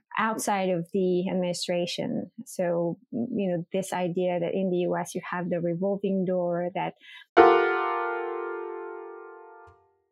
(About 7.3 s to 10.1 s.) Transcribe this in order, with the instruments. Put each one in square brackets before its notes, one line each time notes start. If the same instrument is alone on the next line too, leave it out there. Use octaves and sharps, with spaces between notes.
[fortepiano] F4 G4 A4 A#4 F5 F#5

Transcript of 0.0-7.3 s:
outside of the administration. So, you know, this idea that in the US you have the revolving door that